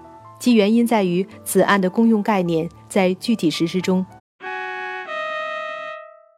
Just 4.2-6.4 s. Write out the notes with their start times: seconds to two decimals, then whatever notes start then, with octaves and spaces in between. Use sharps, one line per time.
4.42 F#4 G#5
5.08 D#5 E5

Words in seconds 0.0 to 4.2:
其原因在于此案的公用概念在具体实施中